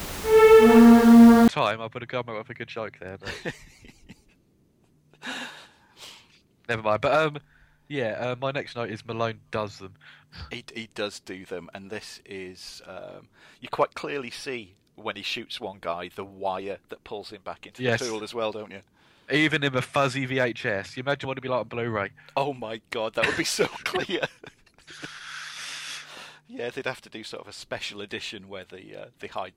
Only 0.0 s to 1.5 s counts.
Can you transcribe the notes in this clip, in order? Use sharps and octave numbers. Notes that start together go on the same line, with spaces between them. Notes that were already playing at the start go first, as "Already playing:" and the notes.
A4
A#3